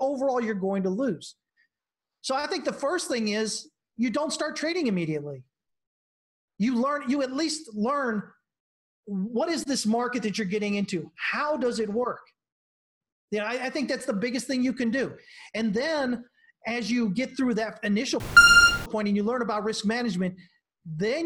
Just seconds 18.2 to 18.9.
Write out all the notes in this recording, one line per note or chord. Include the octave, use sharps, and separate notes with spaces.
F6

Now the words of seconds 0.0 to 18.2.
overall, you're going to lose. So I think the first thing is you don't start trading immediately. You learn, you at least learn what is this market that you're getting into? How does it work? Yeah, I, I think that's the biggest thing you can do. And then as you get through that initial